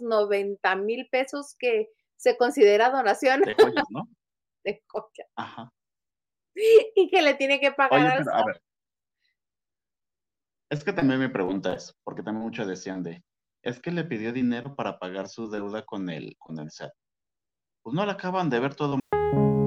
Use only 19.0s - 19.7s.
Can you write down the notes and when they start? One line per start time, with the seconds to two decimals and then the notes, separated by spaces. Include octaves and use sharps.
19.13 D#2 G#4
19.33 C#3 G#3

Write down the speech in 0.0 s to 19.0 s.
90 mil pesos que se considera donación. De joyas, ¿no? De Ajá. Y que le tiene que pagar a ver, Es que también me pregunta eso, porque también muchos decían de, es que le pidió dinero para pagar su deuda con el, con el SAT. Pues no la acaban de ver todo el